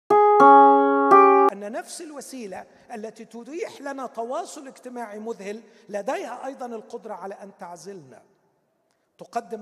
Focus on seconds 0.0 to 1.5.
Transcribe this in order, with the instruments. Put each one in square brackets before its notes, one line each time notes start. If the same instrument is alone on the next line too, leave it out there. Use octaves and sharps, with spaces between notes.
[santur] G#4
C#4
G4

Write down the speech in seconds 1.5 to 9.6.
أن نفس الوسيلة التي تتيح لنا تواصل اجتماعي مذهل لديها أيضا القدرة على أن تعزلنا. تقدم